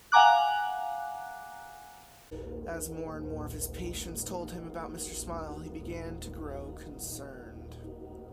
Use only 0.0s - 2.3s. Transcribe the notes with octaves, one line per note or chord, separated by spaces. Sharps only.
F5 F#5 G#5 A#5 D6 F#6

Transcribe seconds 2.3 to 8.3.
as more and more of his patients told him about Mr. Smile, he began to grow concerned.